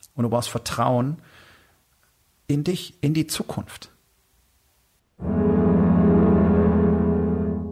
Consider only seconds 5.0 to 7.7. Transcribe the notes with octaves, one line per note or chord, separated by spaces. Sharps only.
E2 G2 E3 F3 G#3 A3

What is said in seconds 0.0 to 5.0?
Und du brauchst Vertrauen in dich, in die Zukunft.